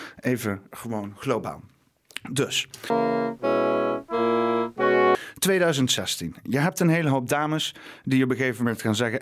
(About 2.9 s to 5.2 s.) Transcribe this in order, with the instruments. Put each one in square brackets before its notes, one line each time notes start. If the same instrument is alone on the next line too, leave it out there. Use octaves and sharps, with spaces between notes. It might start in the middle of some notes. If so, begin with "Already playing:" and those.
Already playing: [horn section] C#3 E3 A#3 E4
B2 G#3 C#4 E4
A#2 A#3 E4
B2 G#3 C#4 F#4